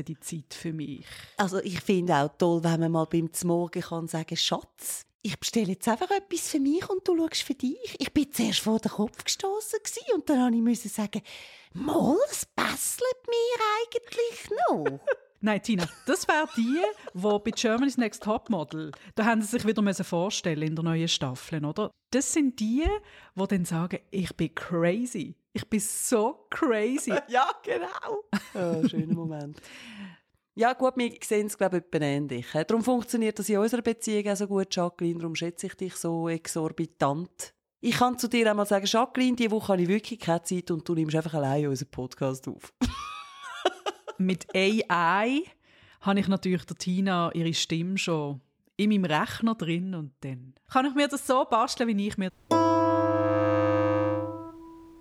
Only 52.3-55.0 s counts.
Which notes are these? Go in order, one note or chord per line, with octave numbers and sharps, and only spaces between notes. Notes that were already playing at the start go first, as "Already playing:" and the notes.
G#2 E4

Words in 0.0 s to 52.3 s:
die Zeit für mich. Also ich finde auch toll, wenn man mal beim Zmorgen kann sagen, Schatz, ich bestelle jetzt einfach etwas für mich und du schaust für dich. Ich bin zuerst vor den Kopf gestoßen und dann musste ich sagen, mal, es passelt mir eigentlich noch. Nein, Tina, das wäre die, wo bei Germany's Next Topmodel, da haben sie sich wieder müssen vorstellen in der neuen Staffel, oder? Das sind die, wo dann sagen, ich bin crazy. Ich bin so crazy. ja, genau. Oh, schöner Moment. Ja, gut, wir sehen es, glaube ich, ähnlich. Darum funktioniert das in unserer Beziehung auch so gut, Jacqueline. Darum schätze ich dich so exorbitant. Ich kann zu dir einmal sagen, Jacqueline, diese Woche habe ich wirklich keine Zeit und du nimmst einfach alleine unseren Podcast auf mit AI habe ich natürlich der Tina ihre Stimme schon in meinem Rechner drin und dann kann ich mir das so basteln, wie ich mir